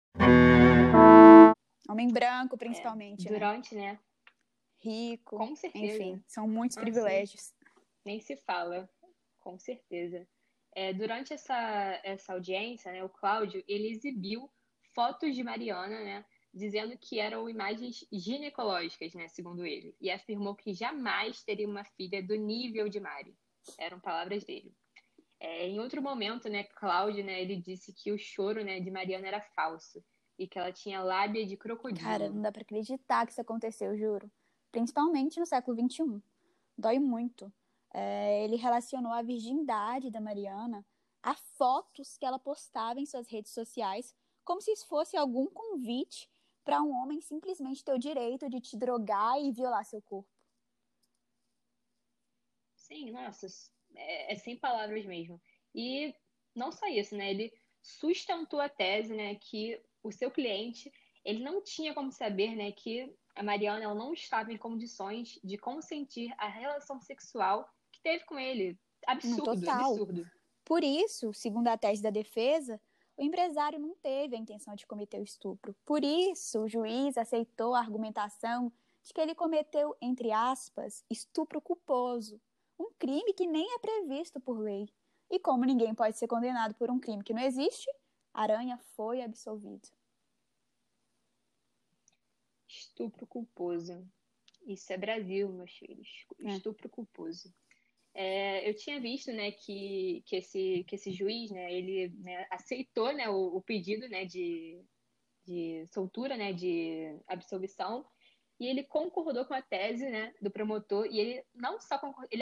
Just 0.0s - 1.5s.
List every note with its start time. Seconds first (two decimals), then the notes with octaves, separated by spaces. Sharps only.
0.18 E2 B2
0.94 A3 E4